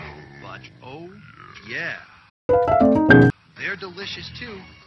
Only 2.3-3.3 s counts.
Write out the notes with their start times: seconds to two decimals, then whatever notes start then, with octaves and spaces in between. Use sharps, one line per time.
2.49 B4 F5
2.68 E5 F5
2.80 A3 C4 D5
2.95 D#4
3.08 D#2 B2 F3 C#4 G#4 G6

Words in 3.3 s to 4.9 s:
they're delicious too.